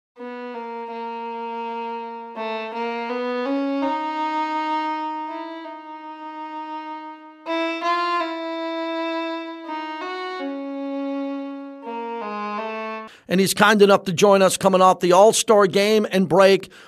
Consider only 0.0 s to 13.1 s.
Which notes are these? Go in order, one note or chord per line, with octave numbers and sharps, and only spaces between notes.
B3
A#3
A#3
A3
A#3
B3
C#4
D#4
E4
D#4
E4
F4
E4
D#4
F#4
C#4
A#3
G#3
A3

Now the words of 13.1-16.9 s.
And he's kind enough to join us coming off the All Star game and break